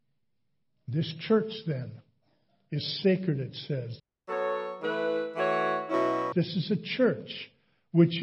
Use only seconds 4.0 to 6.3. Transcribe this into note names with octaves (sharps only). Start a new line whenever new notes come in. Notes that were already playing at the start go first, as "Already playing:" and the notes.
F#3 B3 A4 C#5
E3 A3 E4 B4
E3 A3 F#4 C#5
B2 F#3 C#4 E4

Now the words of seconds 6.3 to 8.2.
This is a church which